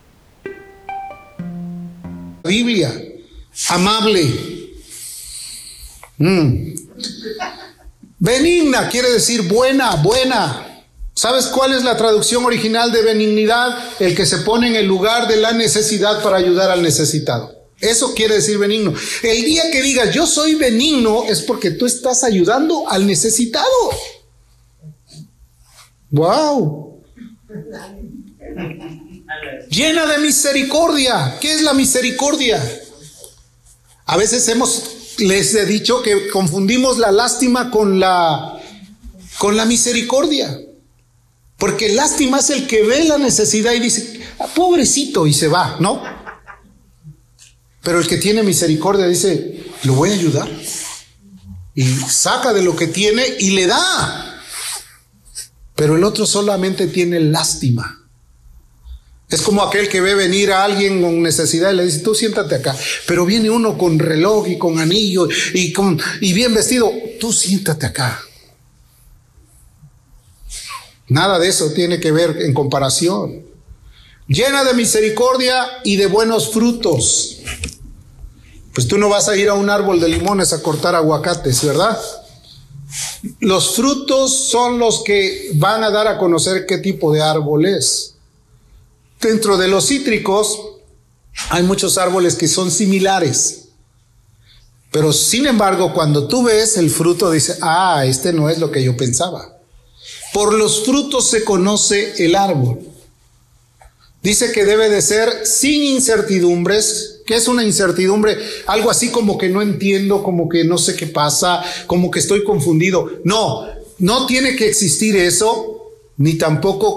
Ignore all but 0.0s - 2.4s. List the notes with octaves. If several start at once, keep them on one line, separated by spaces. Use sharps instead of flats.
G4
G5
D5
F3
F2